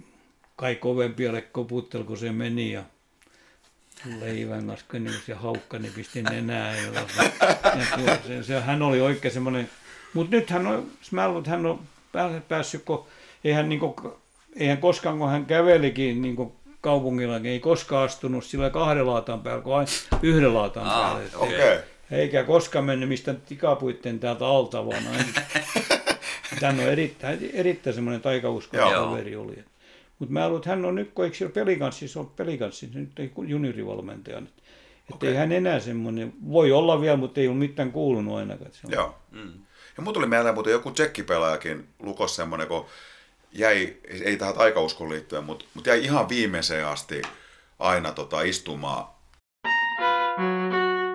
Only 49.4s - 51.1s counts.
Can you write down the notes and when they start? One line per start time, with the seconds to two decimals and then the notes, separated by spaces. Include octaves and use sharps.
49.65 A#5
49.98 F4 B4
50.38 F#3
50.70 F#4